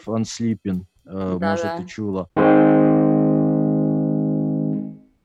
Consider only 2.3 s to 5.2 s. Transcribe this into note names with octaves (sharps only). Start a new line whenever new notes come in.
D#3 G#3 C4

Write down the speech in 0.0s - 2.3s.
Unsleeping, Да-да. може ти чула.